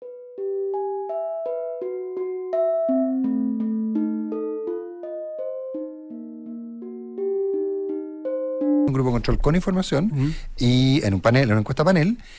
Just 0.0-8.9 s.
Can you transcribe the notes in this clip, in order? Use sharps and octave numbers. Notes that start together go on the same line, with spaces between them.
B4
G4
G#5
E5
B4
F#4
F#4
E5
C4
A3
A3
D#4
A4
F4
D#5
C5
D#4
A#3
A#3
F#4
G4
D#4
D#4
C5
D4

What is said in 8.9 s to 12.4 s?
un grupo de control con información, y en un panel, en una encuesta panel,